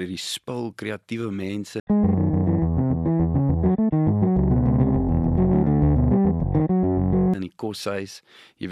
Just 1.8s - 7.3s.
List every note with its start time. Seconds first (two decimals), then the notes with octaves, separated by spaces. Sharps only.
1.90 G#3
2.03 F#2
2.17 D#3
2.33 F#2
2.47 E3
2.62 E2
2.77 C3
2.90 E2
3.06 E3
3.20 E2
3.34 C#3
3.49 E2
3.63 F#3
3.78 A3
3.92 D#3
4.07 G#2
4.22 F#3
4.36 C#2
4.51 B2
4.66 C#2
4.80 C3
4.94 F1
5.09 E2
5.24 F1
5.37 F#3
5.53 D2
5.66 D3
5.82 D2
5.96 B2
6.11 G3
6.25 E2
6.40 F#1
6.55 D#3
6.69 F#3
6.83 F#2
6.97 F#1
7.13 F#3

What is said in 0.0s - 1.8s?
hierdie spul kreatiewe mense